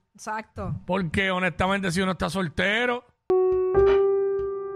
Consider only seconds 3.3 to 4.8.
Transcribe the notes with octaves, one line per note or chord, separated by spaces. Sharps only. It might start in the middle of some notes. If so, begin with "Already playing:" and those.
Already playing: F#4
G4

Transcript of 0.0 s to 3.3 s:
Exacto. Porque honestamente si uno está soltero,